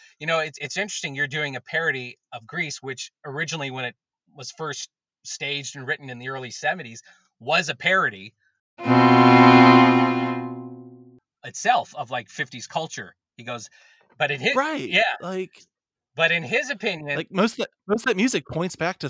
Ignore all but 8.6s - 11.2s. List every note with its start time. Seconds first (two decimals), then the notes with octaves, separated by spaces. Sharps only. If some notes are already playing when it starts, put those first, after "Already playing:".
8.83 B2 C4 F4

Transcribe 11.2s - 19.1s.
itself of like '50s culture. He goes, but in his Right. yeah, Like but in his opinion, like most of that most of that music points back to